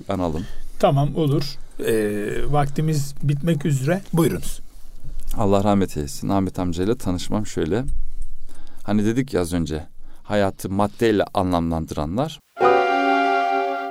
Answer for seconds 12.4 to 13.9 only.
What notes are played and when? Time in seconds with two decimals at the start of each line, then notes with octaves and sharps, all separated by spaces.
12.61 C#4 F#4 G4 B4 F5 G5 D#6